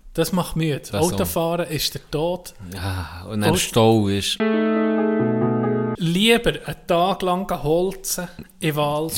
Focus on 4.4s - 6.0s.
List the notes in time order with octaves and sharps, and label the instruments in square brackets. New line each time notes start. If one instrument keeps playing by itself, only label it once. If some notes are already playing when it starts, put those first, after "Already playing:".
Already playing: [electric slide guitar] A3 [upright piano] G#4
[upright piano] D#4
D#4
G#4
B2
B2
G#4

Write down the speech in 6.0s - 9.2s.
Lieber einen Tag lang holzen im Wald.